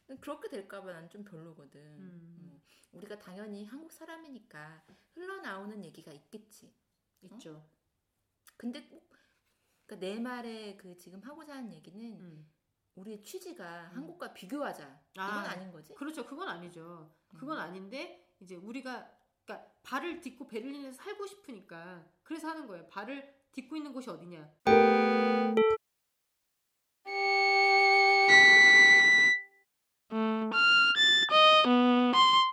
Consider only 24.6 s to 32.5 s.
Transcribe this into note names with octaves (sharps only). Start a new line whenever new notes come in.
A3 B3 G4 A#4 G5
A4
G4 C#7
B6
A3
F6
A6
D#5
B3
C6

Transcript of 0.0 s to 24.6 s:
그렇게 될까봐 난좀 별로거든. 음. 음, 우리가 당연히 한국 사람이니까 흘러나오는 얘기가 있겠지. 있죠. 근데 꼭 그러니까 내 말에 그 지금 하고자 하는 얘기는 음. 우리의 취지가 한국과 비교하자 이건 아, 아닌 거지? 그렇죠. 그건 아니죠. 음. 그건 아닌데 이제 우리가 그러니까 발을 딛고 베를린에서 살고 싶으니까 그래서 하는 거예요. 발을 딛고 있는 곳이 어디냐?